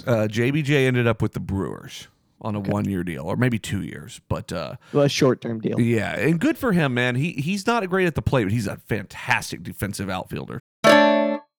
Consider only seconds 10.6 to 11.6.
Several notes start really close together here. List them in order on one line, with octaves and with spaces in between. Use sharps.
A3 D5 C#5 D4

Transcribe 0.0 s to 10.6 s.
Uh, JBJ ended up with the Brewers on a one-year deal, or maybe two years. But uh, Well, a short term deal. yeah, and good for him, man. He he's not great at the plate, but he's a fantastic defensive outfielder.